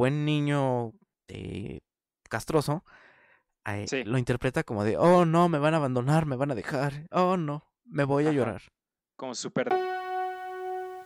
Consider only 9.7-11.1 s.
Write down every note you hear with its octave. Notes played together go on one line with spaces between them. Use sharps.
F#4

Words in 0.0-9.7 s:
buen niño eh, castroso, eh, Sí. lo interpreta como de, oh no, me van a abandonar, me van a dejar, oh no, me voy a Ajá. llorar. Como súper